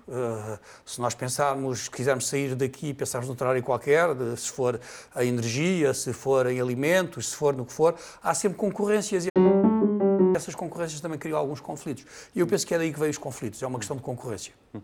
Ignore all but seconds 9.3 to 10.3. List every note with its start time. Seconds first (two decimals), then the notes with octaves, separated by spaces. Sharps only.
9.36 F#3
9.45 G3
9.64 A3
9.81 G#3
10.00 G3
10.19 F#3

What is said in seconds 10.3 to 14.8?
essas concorrências também criam alguns conflitos. E eu penso que é daí que vêm os conflitos, é uma questão de concorrência.